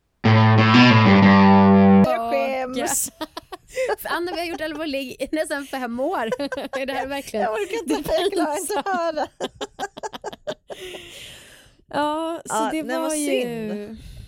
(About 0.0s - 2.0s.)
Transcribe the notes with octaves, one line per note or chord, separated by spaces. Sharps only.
A2
A2
B2
A2
G2
G2